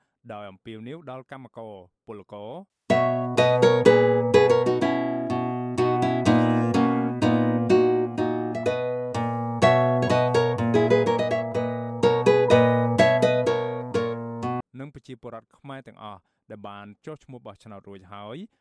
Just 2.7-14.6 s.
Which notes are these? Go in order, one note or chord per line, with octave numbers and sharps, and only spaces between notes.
B2 C#5 E5
B2 B4 D#5
A#4 C#5
A#2 G#4 B4
B2 G#4 B4
A#4 C#5
D#4 F#4
B2 C#4 E4
B2
B2 D#4 F#4
C#4 E4
A#2 B3 D#4
B2 A#3 C#4
A#2 B3 D#4
A#2 D#4 F#4
A#2 D#4 F#4
E5
B2 B4 D#5
A#2
B2 C#5 E5
C#5
B2 B4 D#5
A#4 C#5
A#2
E4 G#4
G#4 B4
A#2 A#4 C#5
B4 D#5
C#5 E5
A#2 B4 D#5
B2 A#4 C#5
G#4 B4
A#2 B4 D#5
B2 C#5 E5
B4 D#5
B2 A#4 C#5
A#2 A#4 C#5
B2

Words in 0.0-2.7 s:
ដោយអំពាវនាវដល់កម្មករពលករ